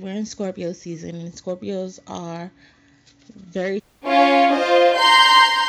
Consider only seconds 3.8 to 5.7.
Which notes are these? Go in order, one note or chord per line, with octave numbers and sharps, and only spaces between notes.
C#4 F4 C#5
F4 C5 D#5
A#5 C6 G6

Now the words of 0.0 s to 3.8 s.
we're in Scorpio season, and Scorpios are very